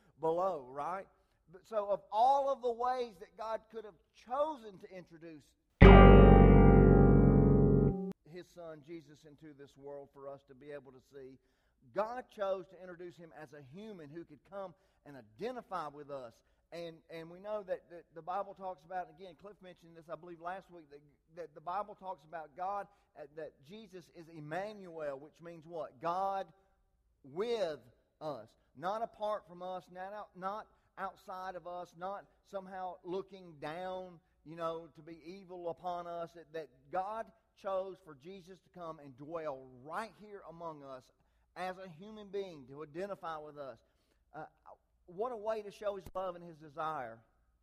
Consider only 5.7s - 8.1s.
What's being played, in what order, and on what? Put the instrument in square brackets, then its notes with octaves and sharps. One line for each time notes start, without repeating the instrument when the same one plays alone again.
[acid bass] G1 [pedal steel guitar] C#3 G#3 A#3 [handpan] F#3 G4